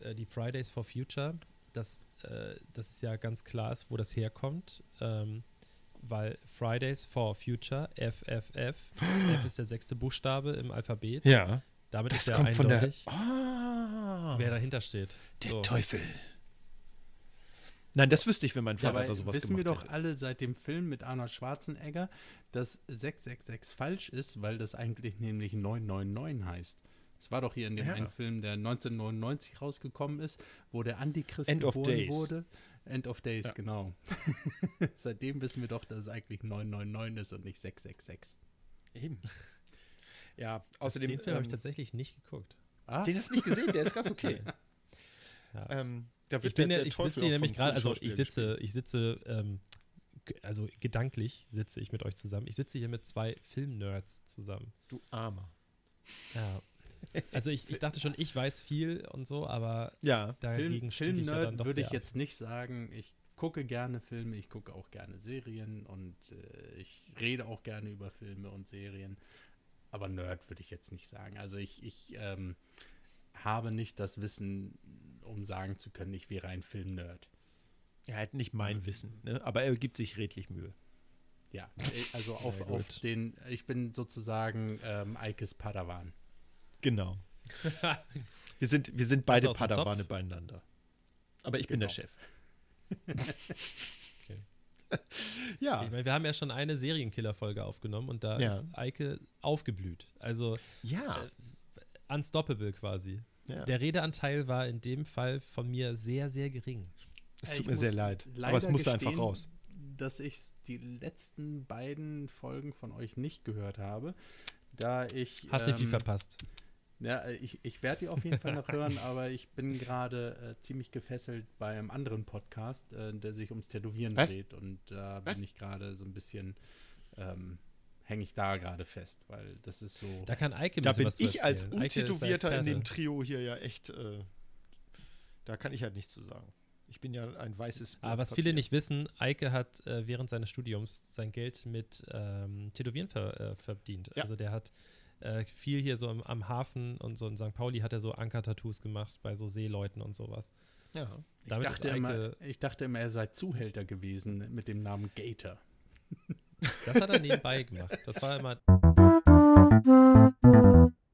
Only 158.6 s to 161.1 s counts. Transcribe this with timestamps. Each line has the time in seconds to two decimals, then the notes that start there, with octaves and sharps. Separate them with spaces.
158.68 F#2
158.83 E2
158.97 F#2 E4
159.27 E2 D4
159.56 F#2
159.71 A2
159.85 C4
160.15 A2
160.43 B2 B3
160.53 A2
160.64 G2
160.74 E2